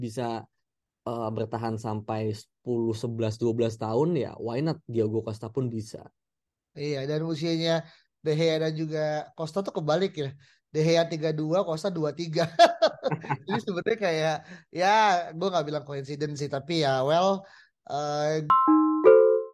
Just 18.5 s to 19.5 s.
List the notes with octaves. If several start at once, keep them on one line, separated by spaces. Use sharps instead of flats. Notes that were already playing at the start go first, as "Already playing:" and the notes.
Already playing: C6 E6
D#4
F#4 A4 C5